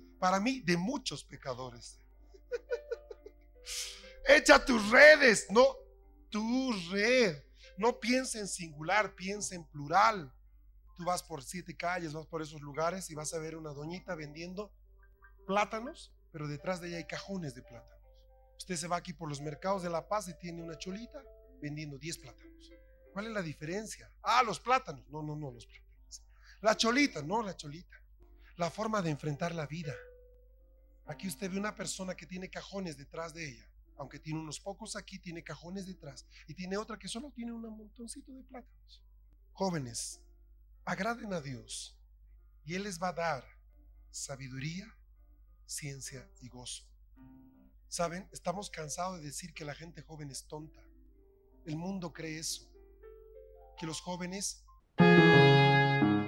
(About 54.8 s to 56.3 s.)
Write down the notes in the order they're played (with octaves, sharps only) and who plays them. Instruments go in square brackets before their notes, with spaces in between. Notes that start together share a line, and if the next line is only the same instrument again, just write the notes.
[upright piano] F3 [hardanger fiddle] G#4
[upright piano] E3
C#3
G#2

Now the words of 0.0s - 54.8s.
para mí de muchos pecadores. Echa tus redes, no tu red. No piensa en singular, piensa en plural. Tú vas por siete calles, vas por esos lugares y vas a ver una doñita vendiendo plátanos, pero detrás de ella hay cajones de plátanos. Usted se va aquí por los mercados de La Paz y tiene una cholita vendiendo 10 plátanos. ¿Cuál es la diferencia? Ah, los plátanos. No, no, no, los plátanos. La cholita, no, la cholita. La forma de enfrentar la vida. Aquí usted ve una persona que tiene cajones detrás de ella. Aunque tiene unos pocos aquí, tiene cajones detrás. Y tiene otra que solo tiene un montoncito de plátanos. Jóvenes, agraden a Dios y Él les va a dar sabiduría, ciencia y gozo. Saben, estamos cansados de decir que la gente joven es tonta. El mundo cree eso, que los jóvenes